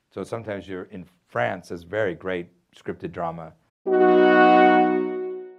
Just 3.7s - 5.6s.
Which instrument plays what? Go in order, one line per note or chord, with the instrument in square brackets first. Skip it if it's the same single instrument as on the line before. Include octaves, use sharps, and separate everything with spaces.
[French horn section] F#3 B3 D#4 F#4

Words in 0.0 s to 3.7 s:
So sometimes you're in France, there's very great scripted drama